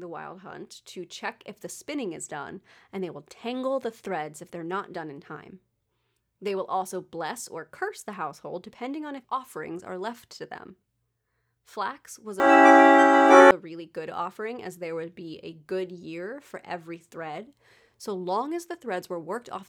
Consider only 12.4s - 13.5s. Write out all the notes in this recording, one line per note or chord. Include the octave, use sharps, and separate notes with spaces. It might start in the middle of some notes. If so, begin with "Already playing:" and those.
Already playing: C#4 E4 G4
E6
D6
G6
B5
C#4 F#4 A4 D6